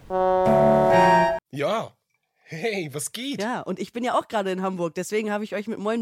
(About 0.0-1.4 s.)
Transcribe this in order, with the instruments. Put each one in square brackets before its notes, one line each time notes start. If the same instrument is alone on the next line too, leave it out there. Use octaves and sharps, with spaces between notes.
[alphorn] F#3
[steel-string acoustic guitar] D2 [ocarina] E5
[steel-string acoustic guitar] F3 C#5 [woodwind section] G5 G#5 A#5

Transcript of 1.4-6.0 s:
Ja. Hey, was geht? Ja, und ich bin ja auch gerade in Hamburg, deswegen habe ich euch mit Moin